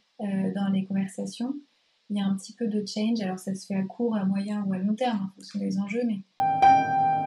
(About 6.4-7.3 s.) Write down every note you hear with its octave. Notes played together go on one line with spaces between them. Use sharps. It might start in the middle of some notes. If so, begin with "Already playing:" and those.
Already playing: G5
G5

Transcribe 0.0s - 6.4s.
euh, dans les conversations. Il y a un petit peu de change, alors ça se fait à court, à moyen ou à long terme en fonction des enjeux, mais